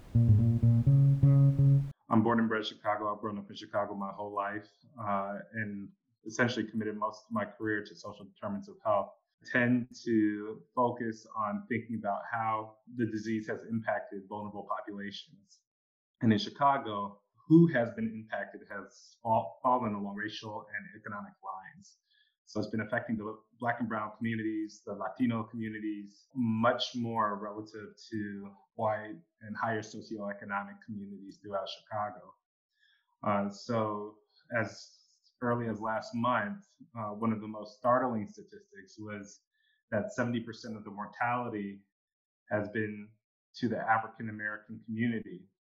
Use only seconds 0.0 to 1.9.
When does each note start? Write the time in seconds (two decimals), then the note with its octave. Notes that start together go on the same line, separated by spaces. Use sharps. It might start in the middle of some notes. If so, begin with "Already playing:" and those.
0.15 A#2
0.28 G#2
0.39 A#2
0.63 A#2
0.87 C#3
1.23 C#3
1.59 C#3